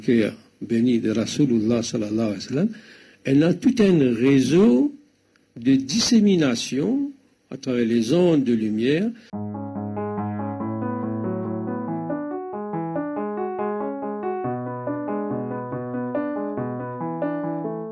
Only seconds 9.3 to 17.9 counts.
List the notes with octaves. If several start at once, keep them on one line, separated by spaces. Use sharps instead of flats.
G#2
C#4
G#2
G#3
G#2
C#4
A2
B3
A2
F#3
A2
B3
E3
D4
F#4
G#3
E3
D4
G#3
F#4
G#3
C#4
G#3
F#4
B2
B3
D4
G#3
B2
B3
B2
B3
D4
G#3
B2
B3
E3
D4
E3
A3